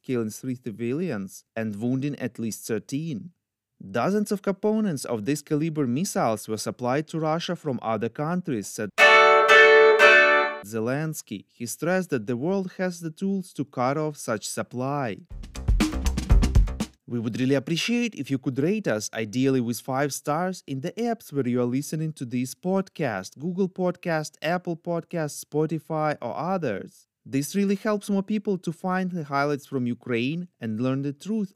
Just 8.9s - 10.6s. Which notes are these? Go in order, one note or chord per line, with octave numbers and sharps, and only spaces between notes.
A3 D4 F#4 A4
A3 D4 F#4 A4
A3 D4 F#4 A4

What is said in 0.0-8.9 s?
killing three civilians and wounding at least 13. Dozens of components of these Kalibr missiles were supplied to Russia from other countries, said